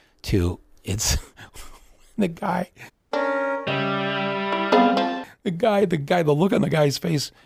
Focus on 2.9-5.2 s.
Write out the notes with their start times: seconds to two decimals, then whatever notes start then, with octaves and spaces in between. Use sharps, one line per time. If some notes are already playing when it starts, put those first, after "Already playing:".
3.13 C#4 D4 A#4
3.67 C#3 G3 D#5 E5
4.52 E4
4.72 B3 C4 G#4 C5 F5
4.97 F3 A5